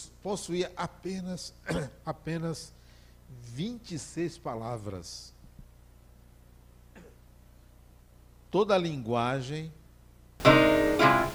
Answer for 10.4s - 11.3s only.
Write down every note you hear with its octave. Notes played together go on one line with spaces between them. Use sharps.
C3 G#3 D4 D#4 A#4
C3 G#3 E4 F4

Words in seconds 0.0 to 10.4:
possuía apenas, apenas 26 palavras. Toda a linguagem,